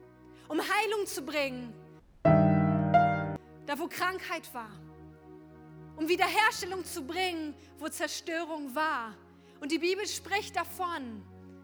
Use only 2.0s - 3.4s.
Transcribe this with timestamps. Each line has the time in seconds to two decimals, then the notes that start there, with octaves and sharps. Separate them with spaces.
2.25 G2 D#3 E5
2.94 F5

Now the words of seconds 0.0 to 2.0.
um Heilung zu bringen,